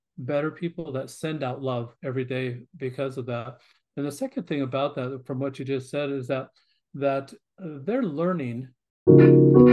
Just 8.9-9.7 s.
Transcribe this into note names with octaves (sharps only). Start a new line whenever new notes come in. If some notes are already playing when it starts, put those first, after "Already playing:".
C#3 F3 A#3 D#4 F#4
B3 F#4